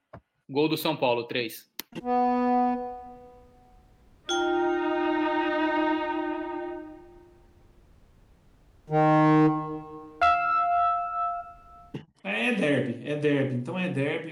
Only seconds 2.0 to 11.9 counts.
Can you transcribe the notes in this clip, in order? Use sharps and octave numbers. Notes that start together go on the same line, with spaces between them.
B3
D#4 F4 G5
D#3
F5 E6